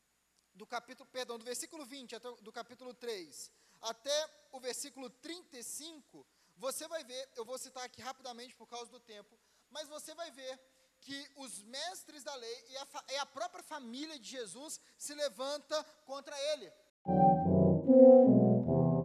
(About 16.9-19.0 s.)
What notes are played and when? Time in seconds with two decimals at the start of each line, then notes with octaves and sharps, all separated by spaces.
17.08 E2 D3 F#3 G5
17.42 F#2 A2 C3 D#3 E3 F#3
17.87 B3 C4
18.25 B2 F#3 G#3 A3 B3
18.65 E2 C3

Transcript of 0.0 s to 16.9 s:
do capítulo, perdão, do versículo 20 até do capítulo 3 até o versículo 35, você vai ver, eu vou citar aqui rapidamente por causa do tempo, mas você vai ver que os mestres da lei e a, e a própria família de Jesus se levanta contra ele.